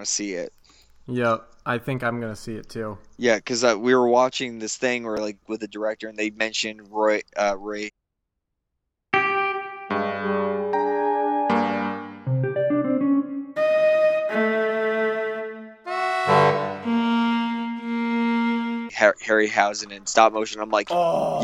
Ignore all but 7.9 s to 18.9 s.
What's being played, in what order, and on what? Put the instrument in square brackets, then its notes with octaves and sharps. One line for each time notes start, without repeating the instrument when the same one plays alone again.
[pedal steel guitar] G4
[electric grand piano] G2 [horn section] G3 [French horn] G#3
[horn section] G3 [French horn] G#4
[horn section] D4 G#5 [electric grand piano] G5 A#5
[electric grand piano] G2 G3 A#3
[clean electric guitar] C3
G4
D5
D4
C4
C#4
[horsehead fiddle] D#5
A3
[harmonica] F#4 E5
[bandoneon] G2 D3
[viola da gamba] A#3
A#3